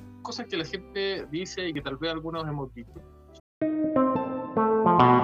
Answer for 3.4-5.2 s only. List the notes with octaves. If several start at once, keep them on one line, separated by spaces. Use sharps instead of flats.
D#4
C4
A5
A3
F3
B2